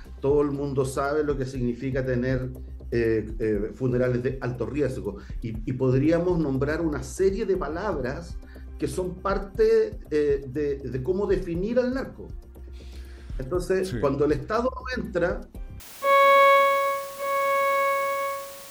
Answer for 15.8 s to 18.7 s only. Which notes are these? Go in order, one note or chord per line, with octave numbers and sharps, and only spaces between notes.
C#5
C#5